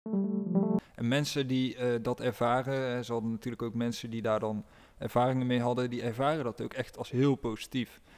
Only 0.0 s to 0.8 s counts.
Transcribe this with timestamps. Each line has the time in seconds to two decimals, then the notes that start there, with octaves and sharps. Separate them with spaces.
0.06 A3
0.13 G3
0.24 A3
0.46 F3
0.55 G3
0.63 A3